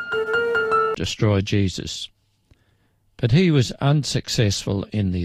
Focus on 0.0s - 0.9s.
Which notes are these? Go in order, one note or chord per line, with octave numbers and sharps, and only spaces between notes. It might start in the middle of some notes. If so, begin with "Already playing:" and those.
Already playing: F6
A4 F6
A4
A#4 F6
A4 F6
E6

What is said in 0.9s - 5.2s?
destroy Jesus, but he was unsuccessful in the